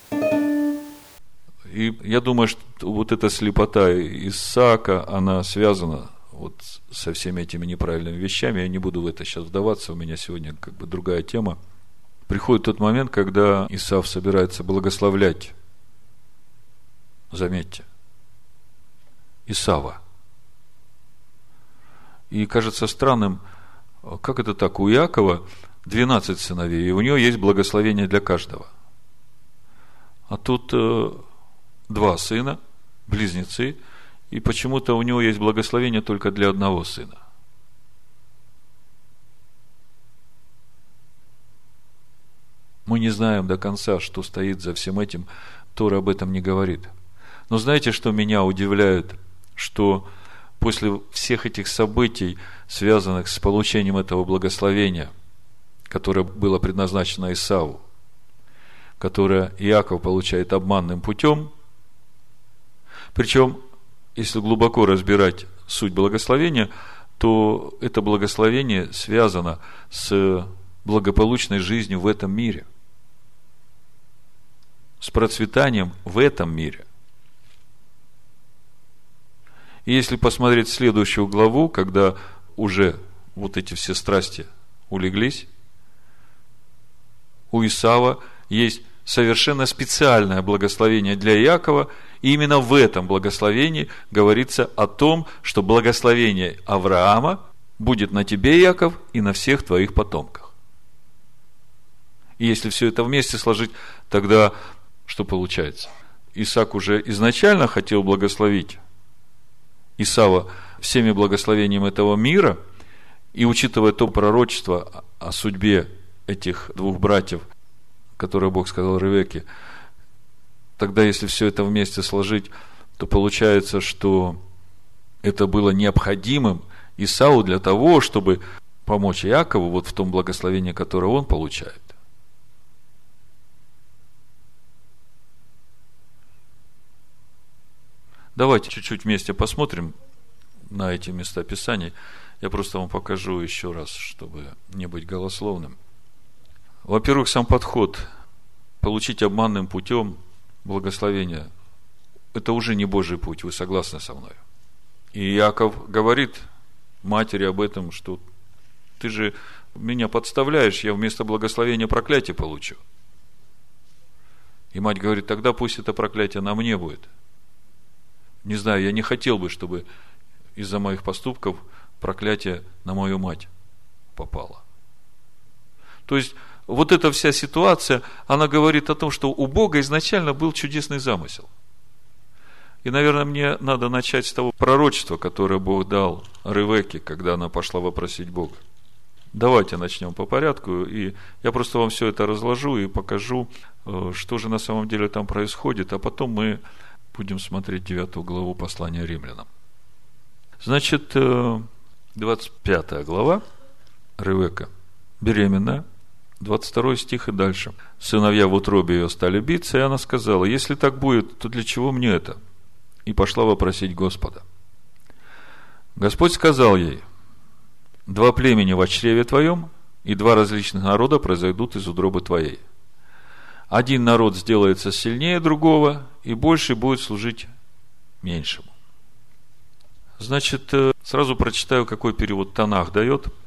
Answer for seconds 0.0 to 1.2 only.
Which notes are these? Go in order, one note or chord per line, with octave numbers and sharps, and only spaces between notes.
D4
D#5
D4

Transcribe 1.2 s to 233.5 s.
И я думаю, что вот эта слепота Исаака, она связана вот со всеми этими неправильными вещами. Я не буду в это сейчас вдаваться, у меня сегодня как бы другая тема. Приходит тот момент, когда Исав собирается благословлять. Заметьте– Исава. И кажется странным, как это так, у Иакова 12 сыновей, и у него есть благословение для каждого. А тут э, два сына, близнецы, и почему-то у него есть благословение только для одного сына. Мы не знаем до конца, что стоит за всем этим, Тора об этом не говорит. Но знаете, что меня удивляет– что после всех этих событий, связанных с получением этого благословения, которое было предназначено Исаву, которое Иаков получает обманным путем, причем, если глубоко разбирать суть благословения, то это благословение связано с благополучной жизнью в этом мире, с процветанием в этом мире. И если посмотреть следующую главу, когда уже вот эти все страсти улеглись, у Исава есть совершенно специальное благословение для Иакова, и именно в этом благословении говорится о том, что благословение Авраама будет на тебе, Яков, и на всех твоих потомках. И если все это вместе сложить, тогда что получается? Исаак уже изначально хотел благословить Исава всеми благословениями этого мира, и учитывая то пророчество о судьбе этих двух братьев, которое Бог сказал Ревеке, тогда если все это вместе сложить, то получается, что это было необходимым Исау для того, чтобы помочь Иакову вот в том благословении, которое он получает. Давайте чуть-чуть вместе посмотрим на эти места Писаний. Я просто вам покажу еще раз, чтобы не быть голословным. Во-первых, сам подход получить обманным путем благословение– это уже не Божий путь, вы согласны со мной? И Яков говорит матери об этом, что ты же меня подставляешь, я вместо благословения проклятие получу. И мать говорит, тогда пусть это проклятие на мне будет– не знаю, я не хотел бы, чтобы из-за моих поступков проклятие на мою мать попало. То есть, вот эта вся ситуация, она говорит о том, что у Бога изначально был чудесный замысел. И, наверное, мне надо начать с того пророчества, которое Бог дал Ревеке, когда она пошла вопросить Бога. Давайте начнем по порядку, и я просто вам все это разложу и покажу, э, что же на самом деле там происходит, а потом мы Будем смотреть 9 главу послания римлянам. Значит, 25 э, глава, Ревека, беременная, 22 стих и дальше. Сыновья в утробе ее стали биться, и она сказала, если так будет, то для чего мне это? И пошла вопросить Господа. Господь сказал ей, два племени в чреве твоем, и два различных народа произойдут из утробы твоей один народ сделается сильнее другого, и больше будет служить меньшему. Значит, э, сразу прочитаю, какой перевод Танах дает,